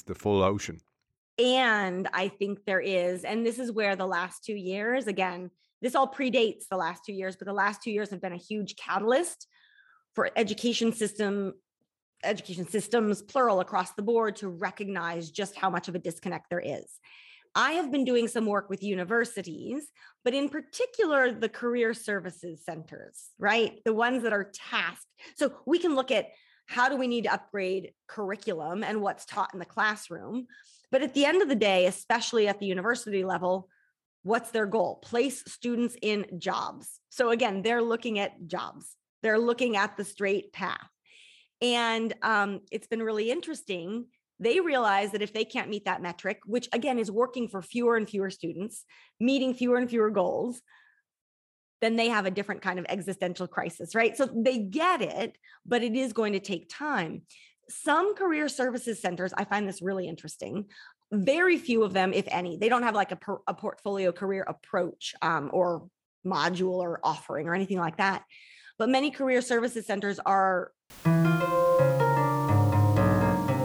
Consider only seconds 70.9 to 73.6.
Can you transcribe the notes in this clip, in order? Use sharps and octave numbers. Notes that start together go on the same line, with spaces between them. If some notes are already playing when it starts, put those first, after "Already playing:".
E3
F4
C5
C#3
A#4
D4
G#2
G#2
B1
A#3
C3